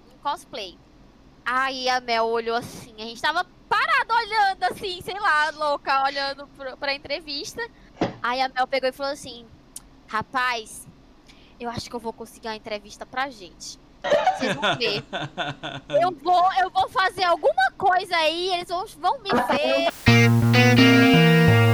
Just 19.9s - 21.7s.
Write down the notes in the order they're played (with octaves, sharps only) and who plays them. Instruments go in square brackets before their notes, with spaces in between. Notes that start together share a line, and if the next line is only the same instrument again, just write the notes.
[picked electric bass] A#2 [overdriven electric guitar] A#3
[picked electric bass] A#2
[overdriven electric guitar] B3
[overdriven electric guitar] A#3 [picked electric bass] C4
[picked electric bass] E3
A2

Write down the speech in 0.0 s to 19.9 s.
um cosplay. Aí a Mel olhou assim, a gente tava parado olhando assim, sei lá, louca, olhando pro, pra entrevista. Aí a Mel pegou e falou assim: Rapaz, eu acho que eu vou conseguir uma entrevista pra gente. Vocês vão ver. Eu vou, eu vou fazer alguma coisa aí, eles vão, vão me A Thay ver.